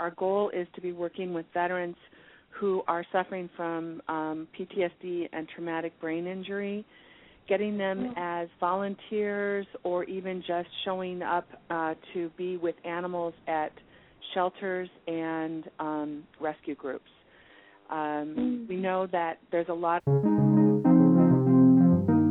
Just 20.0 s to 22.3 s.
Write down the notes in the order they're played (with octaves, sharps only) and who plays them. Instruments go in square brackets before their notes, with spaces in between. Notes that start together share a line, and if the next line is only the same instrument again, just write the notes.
[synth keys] C#3
G#3 D#4
C#3
G#3 D#4
C#3
F3 C4 D#4
C#3
F3 C4 D#4
C3
F3 C4
C3
F3 C4
G2
D#3 A#3 D#4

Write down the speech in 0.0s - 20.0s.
Our goal is to be working with veterans who are suffering from um, PTSD and traumatic brain injury, getting them as volunteers or even just showing up uh, to be with animals at shelters and um, rescue groups. Um, We know that there's a lot